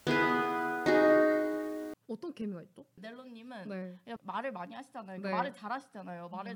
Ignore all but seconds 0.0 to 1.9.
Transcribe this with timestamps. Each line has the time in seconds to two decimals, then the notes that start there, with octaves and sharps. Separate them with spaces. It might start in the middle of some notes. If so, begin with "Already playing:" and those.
0.07 B3 E4 G#4 B4
0.86 D#4 F#4 G#4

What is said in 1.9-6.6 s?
어떤 케미가 있죠? 넬로님은 네. 그냥 말을 많이 하시잖아요. 그러니까 네. 말을 잘하시잖아요. 말을 음.